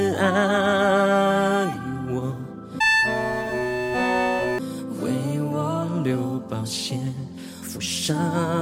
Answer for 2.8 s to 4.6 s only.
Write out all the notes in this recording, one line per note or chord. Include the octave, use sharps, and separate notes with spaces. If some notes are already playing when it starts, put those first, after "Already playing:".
Already playing: A5
B2 A3
B2
F#3 B3
B2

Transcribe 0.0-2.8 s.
爱我，